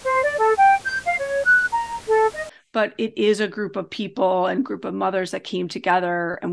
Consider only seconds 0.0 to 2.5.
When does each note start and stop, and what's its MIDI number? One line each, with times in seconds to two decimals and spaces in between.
0.04 0.21 72
0.23 0.36 74
0.39 0.53 69
0.57 0.75 79
0.85 0.99 91
1.06 1.16 77
1.19 1.41 73
1.44 1.65 90
1.72 1.94 82
2.08 2.27 69
2.34 2.43 75